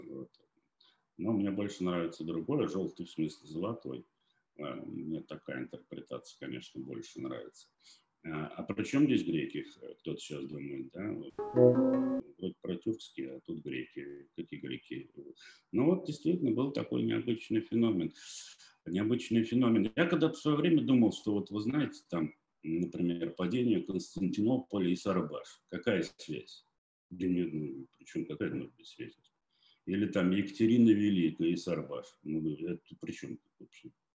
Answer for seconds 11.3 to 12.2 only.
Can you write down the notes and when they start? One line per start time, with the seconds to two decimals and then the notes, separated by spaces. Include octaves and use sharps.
11.39 G#4
11.56 B2 E4
11.75 C4
11.93 C#5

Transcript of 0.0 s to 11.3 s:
Вот. Но мне больше нравится другое, желтый в смысле золотой. А, мне такая интерпретация, конечно, больше нравится. А, а при чем здесь греки? Кто-то сейчас думает, да,